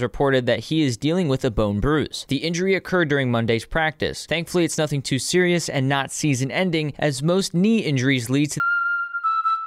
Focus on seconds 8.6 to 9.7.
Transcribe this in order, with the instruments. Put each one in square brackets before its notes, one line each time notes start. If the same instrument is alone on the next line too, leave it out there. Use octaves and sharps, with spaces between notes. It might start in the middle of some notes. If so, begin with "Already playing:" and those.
Already playing: [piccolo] F6
E6
E6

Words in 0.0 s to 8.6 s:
reported that he is dealing with a bone bruise. The injury occurred occurred during Monday's practice. Thankfully, it's nothing too serious and not season ending, as most knee injuries lead to